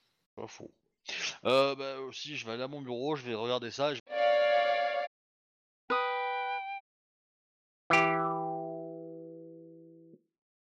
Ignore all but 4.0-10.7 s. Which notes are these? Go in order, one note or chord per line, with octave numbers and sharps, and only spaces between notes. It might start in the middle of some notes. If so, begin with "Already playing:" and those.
C#5 D5 F5
B4 G5 D#6
E3 G4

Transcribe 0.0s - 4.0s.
Pas faux. Euh, bah, aussi, je vais aller à mon bureau, je vais regarder ça, et je